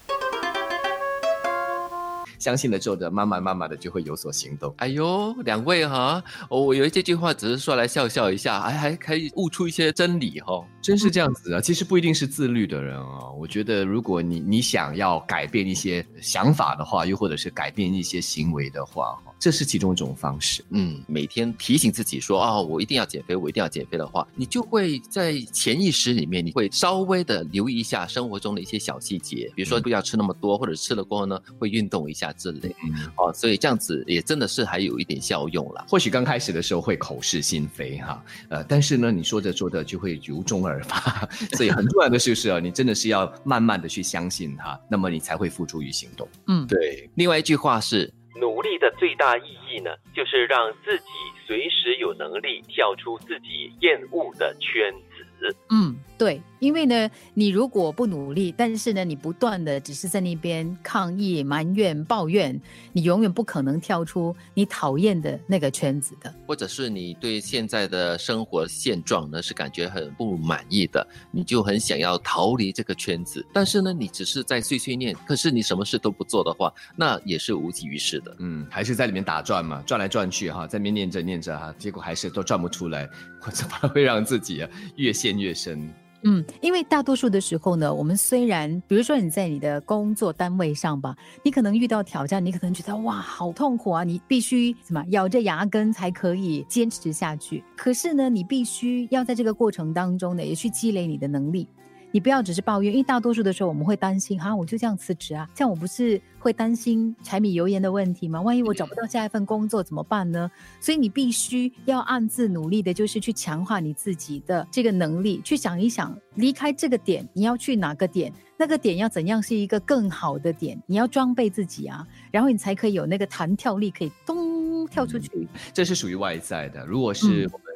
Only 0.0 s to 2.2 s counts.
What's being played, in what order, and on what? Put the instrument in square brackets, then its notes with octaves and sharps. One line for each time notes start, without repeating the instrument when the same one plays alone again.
[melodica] G4 [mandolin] C#5
[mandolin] C5
[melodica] E4 [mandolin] A#4
[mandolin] F4
[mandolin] G4 [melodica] C#5
[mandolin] F4
[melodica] C#5
[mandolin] G4
[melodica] C#5
[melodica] C#5 [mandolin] E5
[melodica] F4 [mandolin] F5
[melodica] F4
F4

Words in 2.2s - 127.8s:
相信了之后的，慢慢慢慢的就会有所行动。哎呦，两位哈，我以为这句话只是说来笑笑一下，还还可以悟出一些真理哈。真是这样子啊！其实不一定是自律的人啊。我觉得，如果你你想要改变一些想法的话，又或者是改变一些行为的话，这是其中一种方式。嗯，每天提醒自己说啊，我一定要减肥，我一定要减肥的话，你就会在潜意识里。面你会稍微的留意一下生活中的一些小细节，比如说不要吃那么多，或者吃了过后呢会运动一下之类，哦，所以这样子也真的是还有一点效用了。或许刚开始的时候会口是心非哈，呃，但是呢你说着说着就会由衷而发， 所以很重要的就是啊，你真的是要慢慢的去相信它，那么你才会付诸于行动。嗯，对。另外一句话是，努力的最大意义呢，就是让自己随时有能力跳出自己厌恶的圈子。嗯。对，因为呢，你如果不努力，但是呢，你不断的只是在那边抗议、埋怨、抱怨，你永远不可能跳出你讨厌的那个圈子的。或者是你对现在的生活现状呢是感觉很不满意的，你就很想要逃离这个圈子。但是呢，你只是在碎碎念，可是你什么事都不做的话，那也是无济于事的。嗯，还是在里面打转嘛，转来转去哈，在里面念着念着哈，结果还是都转不出来，怎么会让自己啊越陷越深？嗯，因为大多数的时候呢，我们虽然，比如说你在你的工作单位上吧，你可能遇到挑战，你可能觉得哇，好痛苦啊，你必须什么咬着牙根才可以坚持下去。可是呢，你必须要在这个过程当中呢，也去积累你的能力。你不要只是抱怨，因为大多数的时候我们会担心，啊，我就这样辞职啊，这样我不是会担心柴米油盐的问题吗？万一我找不到下一份工作怎么办呢？所以你必须要暗自努力的，就是去强化你自己的这个能力，去想一想，离开这个点你要去哪个点，那个点要怎样是一个更好的点，你要装备自己啊，然后你才可以有那个弹跳力，可以咚跳出去。这是属于外在的，如果是我们。